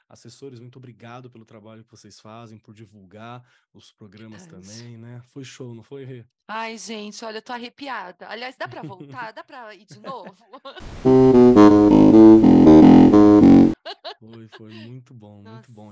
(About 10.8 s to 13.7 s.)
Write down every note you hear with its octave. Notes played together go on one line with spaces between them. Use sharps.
C3
B2
G#2
G#2
G#1
A2
F1
D#2
F1
G#2
F#1